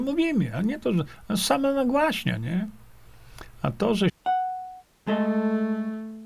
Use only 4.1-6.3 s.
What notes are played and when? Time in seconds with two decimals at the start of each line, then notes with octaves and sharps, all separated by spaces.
4.26 F#5
5.07 G#3 A3 A4 D#5